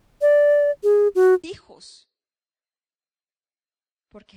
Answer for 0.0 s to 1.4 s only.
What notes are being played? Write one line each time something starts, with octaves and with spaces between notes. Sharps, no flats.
D5
G#4
F#4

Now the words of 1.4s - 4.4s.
hijos, porque